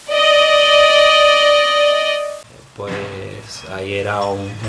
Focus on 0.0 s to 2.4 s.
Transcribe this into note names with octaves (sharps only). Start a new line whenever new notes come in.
D5 D#5